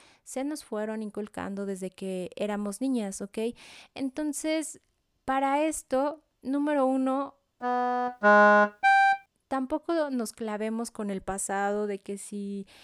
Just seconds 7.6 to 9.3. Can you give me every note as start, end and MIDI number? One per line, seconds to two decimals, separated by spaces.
7.62 8.07 59
8.23 8.63 56
8.84 9.12 79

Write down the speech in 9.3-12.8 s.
tampoco nos clavemos con el pasado de que si